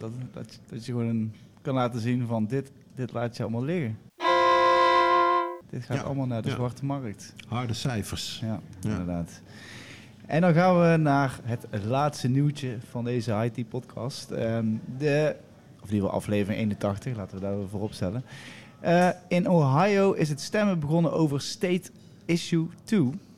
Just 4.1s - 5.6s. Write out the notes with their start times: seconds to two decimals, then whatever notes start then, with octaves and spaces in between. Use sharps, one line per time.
4.21 E4 F4 C5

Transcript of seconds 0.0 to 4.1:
Dat, dat, dat je gewoon kan laten zien van dit, dit laat je allemaal liggen.